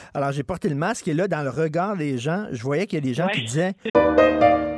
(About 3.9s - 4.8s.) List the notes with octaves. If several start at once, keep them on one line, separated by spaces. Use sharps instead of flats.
D#2 D#3 B4 D5
C5 D#5
D5 F5